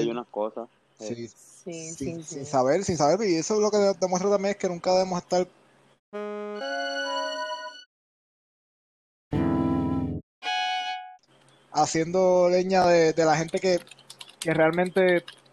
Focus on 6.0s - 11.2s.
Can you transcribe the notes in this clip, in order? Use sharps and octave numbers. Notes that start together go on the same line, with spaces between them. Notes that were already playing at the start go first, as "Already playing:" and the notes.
G#3
C#4 F5 F#6
D#5 B5
E2 G#2 D3 C4 E4
F#5 G#5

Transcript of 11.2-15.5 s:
haciendo leña de, de la gente que, que realmente